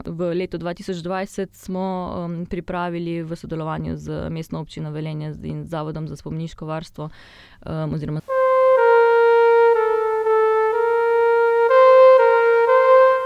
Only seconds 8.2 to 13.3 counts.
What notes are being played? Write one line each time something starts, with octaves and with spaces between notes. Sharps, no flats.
C5
A#4
A4
A4
A#4
C5
A#4
C5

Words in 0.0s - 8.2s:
V letu 2020 smo um, pripravili v sodelovanju z mestno občino Velenje in Zavodom za spomniško varstvo um, oziroma